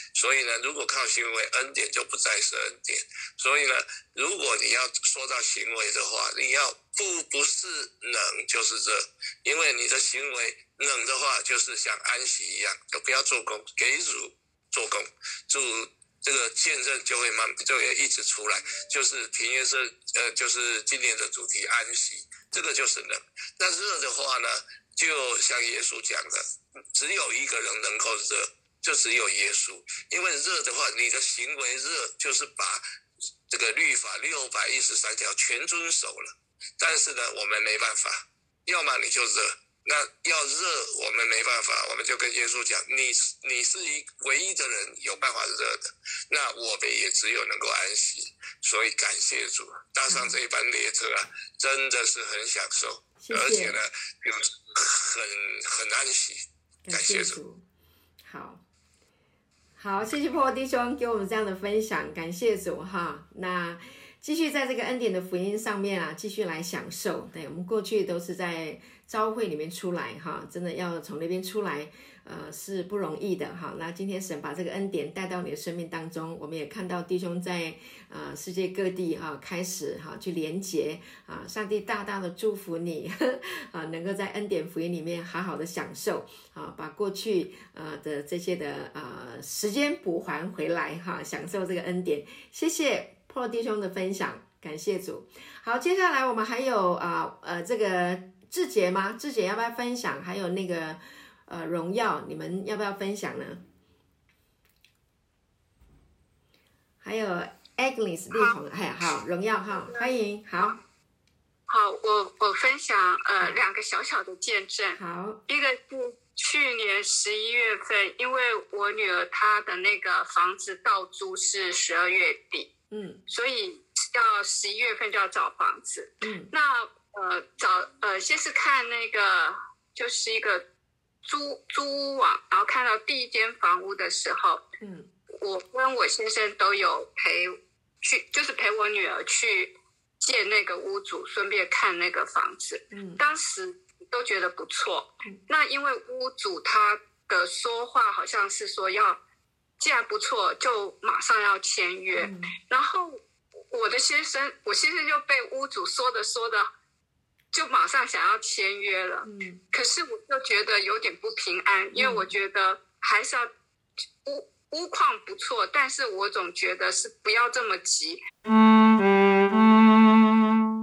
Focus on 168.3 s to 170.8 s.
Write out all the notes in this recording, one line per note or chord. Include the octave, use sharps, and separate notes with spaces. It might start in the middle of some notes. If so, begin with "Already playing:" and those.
A3
G3
A3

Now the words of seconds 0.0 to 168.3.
所以呢，如果靠行为，恩典就不再是恩典。所以呢，如果你要说到行为的话，你要不不是冷就是热，因为你的行为冷的话，就是像安息一样，就不要做工，给主做工。主这个见证就会慢就会一直出来，就是平约瑟呃，就是今年的主题安息，这个就是冷。那热的话呢，就像耶稣讲的，只有一个人能够热，就只有耶稣。因为热的话，你的行为热，就是把这个律法六百一十三条全遵守了。但是呢，我们没办法，要么你就热。那要热，我们没办法，我们就跟耶稣讲：你你是一唯一的人有办法热的，那我们也只有能够安息。所以感谢主，搭上这一班列车啊，真的是很享受，而且呢，又很很安心。感谢主，好，好，谢谢破弟兄给我们这样的分享，感谢主哈。那。继续在这个恩典的福音上面啊，继续来享受。对，我们过去都是在朝会里面出来哈，真的要从那边出来，呃，是不容易的哈。那今天神把这个恩典带到你的生命当中，我们也看到弟兄在呃世界各地哈开始哈去连接啊，上帝大大的祝福你啊，能够在恩典福音里面好好的享受啊，把过去呃的这些的呃时间补还回来哈，享受这个恩典。谢谢。破弟兄的分享，感谢主。好，接下来我们还有啊呃这个志杰吗？志杰要不要分享？还有那个呃荣耀，你们要不要分享呢？还有 Agnes 丽红，还好荣耀哈，欢迎，好，好，我我分享呃两个小小的见证。好，一个是去年十一月份，因为我女儿她的那个房子到租是十二月底。嗯，所以要十一月份就要找房子。嗯，那呃找呃先是看那个就是一个租租屋网，然后看到第一间房屋的时候，嗯，我跟我先生都有陪去，就是陪我女儿去见那个屋主，顺便看那个房子。嗯，当时都觉得不错。嗯，那因为屋主他的说话好像是说要。既然不错，就马上要签约。然后我的先生，我先生就被屋主说的说的，就马上想要签约了。嗯，可是我就觉得有点不平安，因为我觉得还是要屋屋况不错，但是我总觉得是不要这么急。